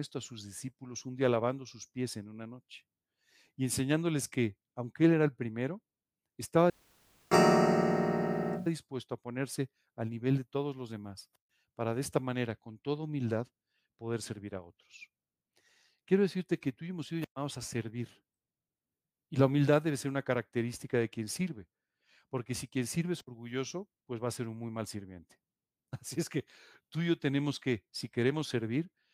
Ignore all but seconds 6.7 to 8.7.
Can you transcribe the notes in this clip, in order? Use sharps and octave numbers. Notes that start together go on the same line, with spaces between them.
A#1 D#3 F#3 A3 D6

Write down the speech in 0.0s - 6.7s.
esto a sus discípulos un día lavando sus pies en una noche y enseñándoles que, aunque Él era el primero, estaba